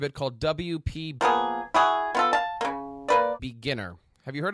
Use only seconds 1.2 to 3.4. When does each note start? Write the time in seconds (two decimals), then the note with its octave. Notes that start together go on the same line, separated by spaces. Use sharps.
1.21 F3 A#3 B3 G#4
1.74 E4 F#4 G#4
2.15 B3 F4 A4
2.33 F5 A5
2.61 C#3 A#3
3.08 A#3 B4 D5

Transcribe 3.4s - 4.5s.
Beginner. Have you heard